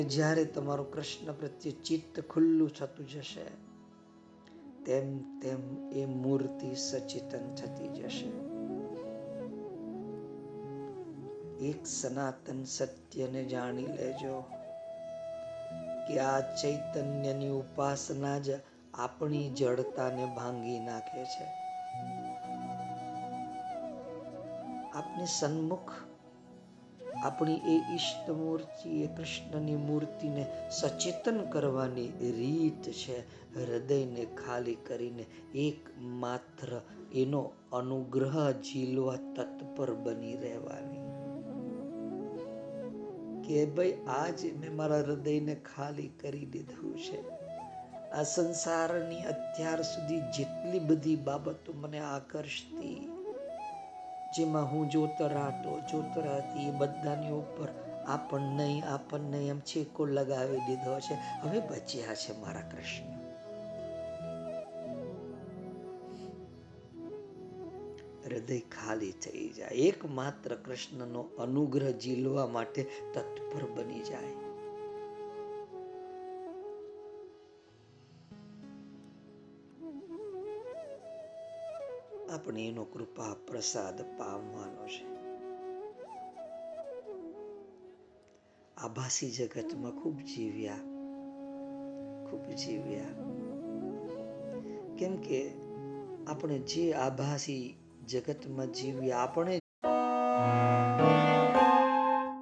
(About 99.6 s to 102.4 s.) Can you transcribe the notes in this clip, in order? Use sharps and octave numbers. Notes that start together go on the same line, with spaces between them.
B3 D#4
A#2 C#4
D#3 A3 C#4 D4 B4 F5
C4 C5 G#5 A5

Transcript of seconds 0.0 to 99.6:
જ્યારે તમારું કૃષ્ણ પ્રત્યે ચિત્ત ખુલ્લું થતું જશે, તેમ તેમ એ મૂર્તિ સચેતન થતી જશે. એક સનાતન સત્યને જાણી લેજો કે આ ચૈતન્યની ઉપાસના જ આપણી જડતાને ભાંગી નાખે છે. આપની સન્મુખ આપણી એ ઈષ્ટ મૂર્તિ એ કૃષ્ણની મૂર્તિને સચેતન કરવાની રીત છે. હૃદયને ખાલી કરીને એક માત્ર એનો અનુગ્રહ ઝીલવા તત્પર બની રહેવાની. કે ભાઈ, આજ મેં મારા હૃદયને ખાલી કરી દીધું છે. આ સંસારની અત્યાર સુધી જેટલી બધી બાબતો મને આકર્ષતી જેમાં હું જોતરાતો જોતરાતી એ બધાની ઉપર આપણ નહીં આપણ નહીં એમ છેકો લગાવી દીધો છે. હવે બચ્યા છે મારા કૃષ્ણ. હૃદય ખાલી થઈ જાય. એકમાત્ર કૃષ્ણનો અનુગ્રહ ઝીલવા માટે તત્પર બની જાય. આપણે કૃપા, પ્રસાદ પામવાનો છે. આભાસી જગતમાં ખૂબ જીવ્યા ખૂબ જીવ્યા. કેમ કે આપણે જે આભાસી જગતમાં જીવ્યા, આપણે